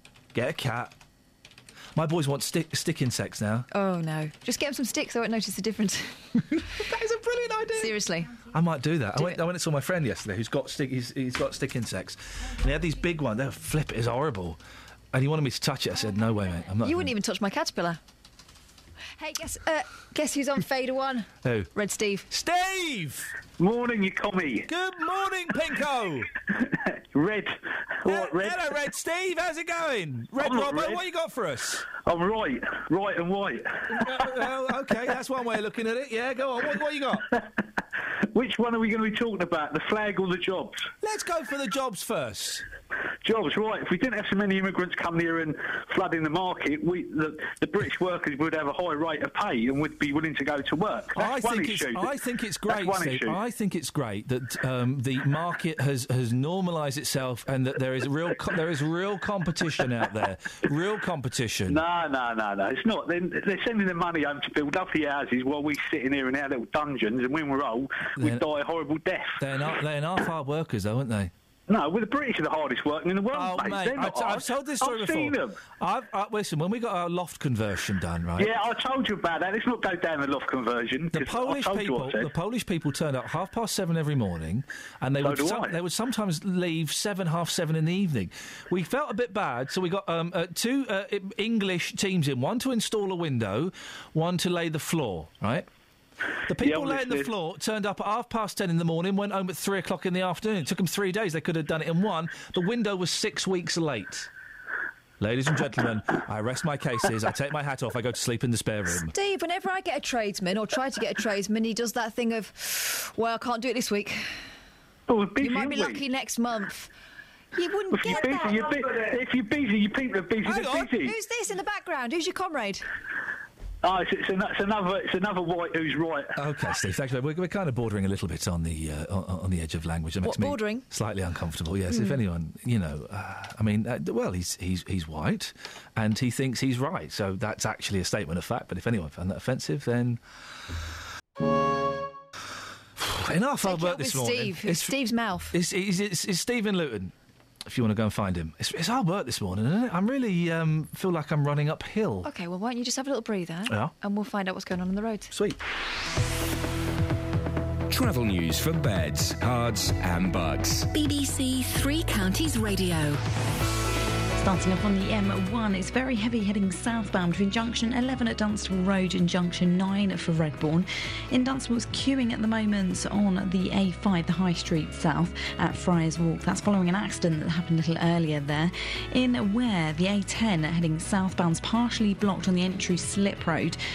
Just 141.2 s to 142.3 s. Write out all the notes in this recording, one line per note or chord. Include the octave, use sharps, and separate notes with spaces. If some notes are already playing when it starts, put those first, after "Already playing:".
D#2 C#3 C#5